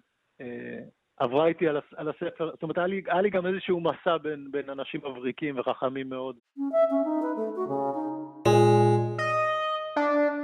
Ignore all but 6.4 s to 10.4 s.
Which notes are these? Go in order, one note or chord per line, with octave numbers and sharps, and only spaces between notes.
C#4
E5
C#4
D#4
B4
A3
F#4
C#3
D#4
A#2 G#3
D#5
D4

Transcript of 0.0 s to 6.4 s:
אה, אה, עברה איתי על, על הספר, זאת אומרת, היה לי, היה לי גם איזשהו מסע בין, בין אנשים מבריקים וחכמים מאוד.